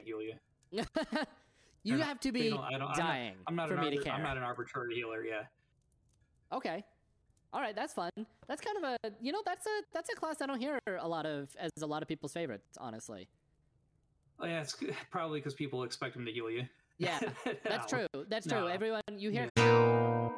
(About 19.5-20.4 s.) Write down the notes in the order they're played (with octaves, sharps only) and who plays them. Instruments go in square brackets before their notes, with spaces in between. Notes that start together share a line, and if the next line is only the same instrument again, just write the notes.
[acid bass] A#2 [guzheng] A#3 B3 D#4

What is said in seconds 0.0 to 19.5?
heal you. you have to be don't- I don't- I'm not- dying I'm not for an me to care. I'm not an arbitrary healer. Yeah. Okay. All right, that's fun. That's kind of a you know that's a that's a class I don't hear a lot of as a lot of people's favorites, honestly. Oh yeah, it's probably because people expect him to heal you. Yeah, that's No. true. That's true. No. Everyone you hear Yeah.